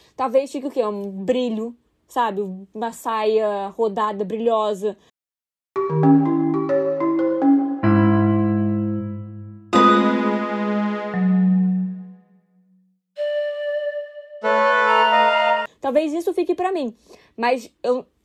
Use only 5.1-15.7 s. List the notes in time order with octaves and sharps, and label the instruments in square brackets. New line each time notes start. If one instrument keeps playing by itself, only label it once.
[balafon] G4
D#3
C#4
E4
G4
C#5
E4
C5
C#4
[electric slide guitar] G#2 E4
[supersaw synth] G#3 [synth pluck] A3 C4 F4 [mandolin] B4 D#6
[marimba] F#3
[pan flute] D5
[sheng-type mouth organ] A3 A4 B4 [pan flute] C#5
[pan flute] A#5
[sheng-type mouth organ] D#5 F5